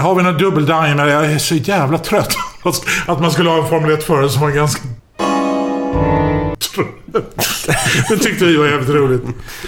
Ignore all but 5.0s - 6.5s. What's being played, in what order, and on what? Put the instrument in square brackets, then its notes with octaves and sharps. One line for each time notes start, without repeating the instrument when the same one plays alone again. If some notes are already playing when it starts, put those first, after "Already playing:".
[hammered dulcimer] E3 G#3 F4 [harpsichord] G3 C#4 [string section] D#5
[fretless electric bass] G1 F2 D3 [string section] D#3 D4 A4 [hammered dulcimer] B4 A5